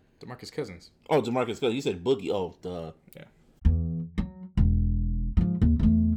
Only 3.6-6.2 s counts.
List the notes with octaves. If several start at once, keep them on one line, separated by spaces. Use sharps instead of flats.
E2
F#3
E1
G#2 F3
D#2
E2 A3